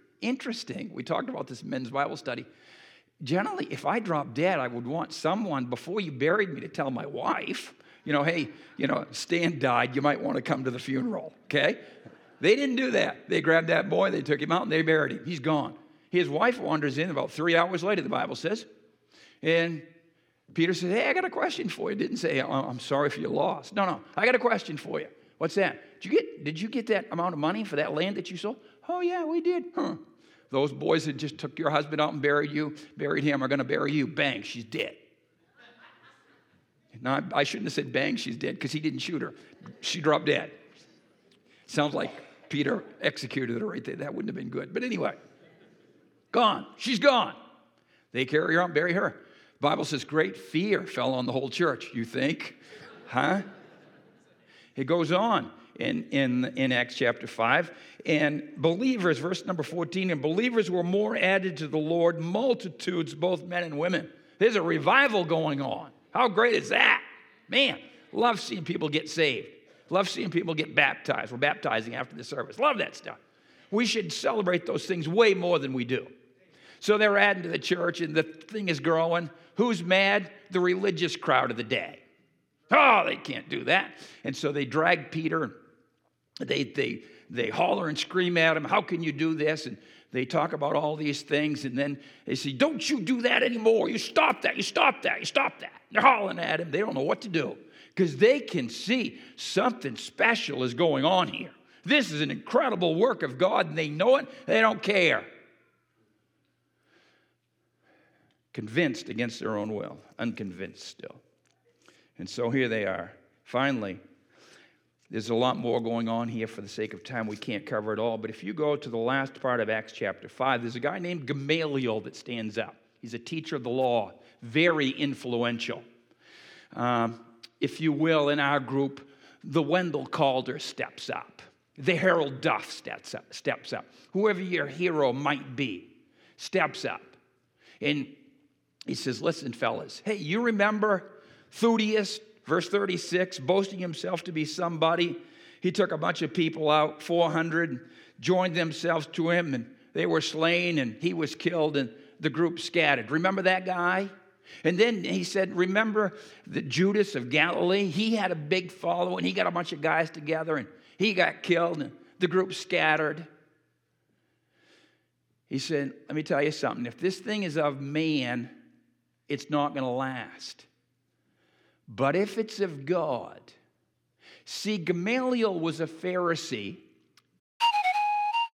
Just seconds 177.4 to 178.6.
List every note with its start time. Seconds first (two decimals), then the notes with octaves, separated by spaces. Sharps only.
177.61 A#5
177.72 G#5
177.83 F#5
177.93 G#5
178.33 A#5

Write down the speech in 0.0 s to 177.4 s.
Interesting. We talked about this in men's Bible study. Generally, if I dropped dead, I would want someone before you buried me to tell my wife you know, hey, you know, Stan died. You might want to come to the funeral, okay? They didn't do that. They grabbed that boy, they took him out, and they buried him. He's gone. His wife wanders in about three hours later, the Bible says. And Peter says, Hey, I got a question for you. Didn't say, I'm sorry for your loss. No, no, I got a question for you. What's that? Did you get, did you get that amount of money for that land that you sold? Oh, yeah, we did. Huh. Those boys that just took your husband out and buried you, buried him, are going to bury you. Bang, she's dead. Now, I shouldn't have said bang, she's dead, because he didn't shoot her. She dropped dead. Sounds like Peter executed her right there. That wouldn't have been good. But anyway, gone. She's gone. They carry her out bury her. Bible says great fear fell on the whole church. You think? Huh? It goes on in, in, in Acts chapter 5. And believers, verse number 14, and believers were more added to the Lord, multitudes, both men and women. There's a revival going on. How great is that? Man, love seeing people get saved. Love seeing people get baptized. We're baptizing after the service. Love that stuff. We should celebrate those things way more than we do. So they're adding to the church, and the thing is growing. Who's mad? The religious crowd of the day. Oh, they can't do that. And so they drag Peter. They, they, they holler and scream at him. How can you do this? And they talk about all these things, and then they say, Don't you do that anymore. You stop that. You stop that. You stop that. They're hollering at him. They don't know what to do because they can see something special is going on here. This is an incredible work of God, and they know it. They don't care. Convinced against their own will, unconvinced still. And so here they are. Finally, there's a lot more going on here for the sake of time. We can't cover it all. But if you go to the last part of Acts chapter 5, there's a guy named Gamaliel that stands up. He's a teacher of the law, very influential. Um, if you will, in our group, the Wendell Calder steps up. The Harold Duff steps up, steps up. Whoever your hero might be steps up. And he says, Listen, fellas, hey, you remember Theudas, Verse 36 boasting himself to be somebody, he took a bunch of people out, 400, joined themselves to him, and they were slain, and he was killed, and the group scattered. Remember that guy? And then he said, Remember the Judas of Galilee? He had a big following. He got a bunch of guys together, and he got killed, and the group scattered. He said, Let me tell you something. If this thing is of man, it's not going to last. But if it's of God, see, Gamaliel was a Pharisee.